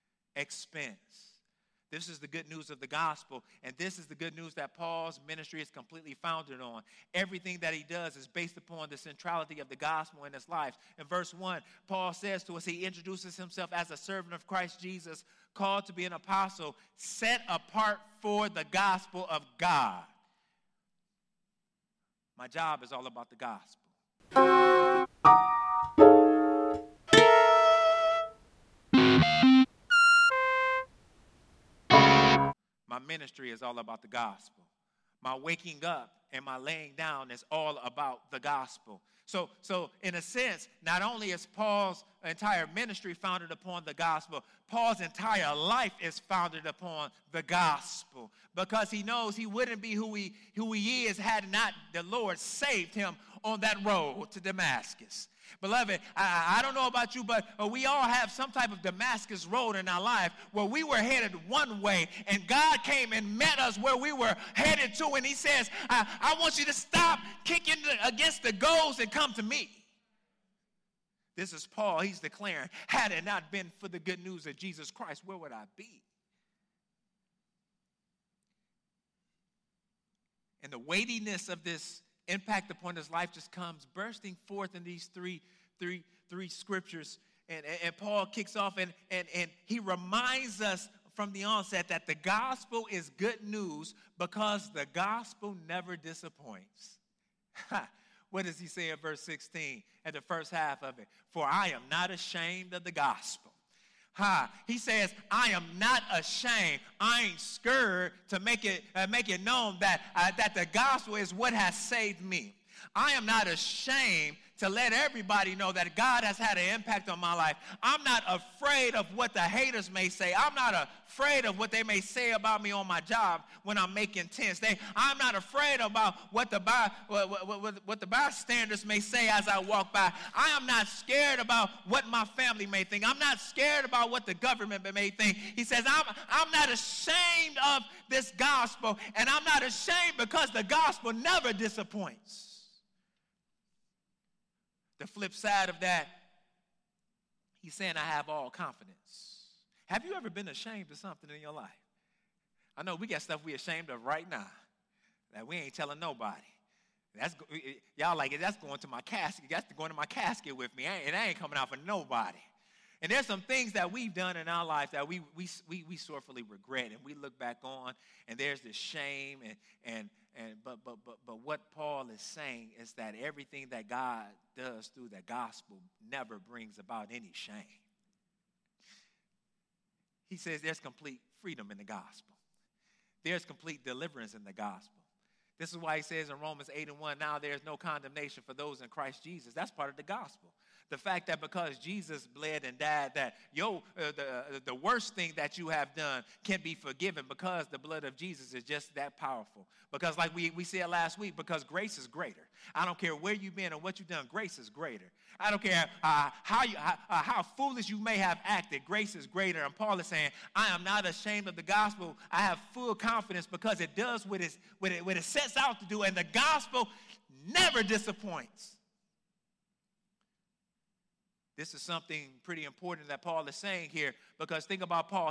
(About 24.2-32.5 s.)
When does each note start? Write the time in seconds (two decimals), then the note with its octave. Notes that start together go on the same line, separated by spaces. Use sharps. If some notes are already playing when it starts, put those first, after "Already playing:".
24.36 C4 F#4
25.25 F#5 A#5 D6 D#6
25.98 D#4 G#4 A4 C#5 F5
27.13 A4 A#4 E5
28.94 C4 F#4
29.18 D#2 F5
29.43 C4
29.92 F6
30.31 C5
31.91 C#2 C#3 A3 F#4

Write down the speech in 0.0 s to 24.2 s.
expense. This is the good news of the gospel, and this is the good news that Paul's ministry is completely founded on. Everything that he does is based upon the centrality of the gospel in his life. In verse 1, Paul says to us, he introduces himself as a servant of Christ Jesus, called to be an apostle, set apart for the gospel of God. My job is all about the gospel,